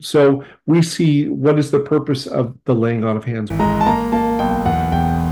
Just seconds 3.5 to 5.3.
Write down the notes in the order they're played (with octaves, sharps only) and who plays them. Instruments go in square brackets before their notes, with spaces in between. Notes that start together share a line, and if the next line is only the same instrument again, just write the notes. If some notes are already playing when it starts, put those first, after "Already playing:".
Already playing: [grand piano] G#1 E3
G#3 A#5
A5
A#3 A#5
A#3 A5
B1 G5
E2 F#5
E1 G5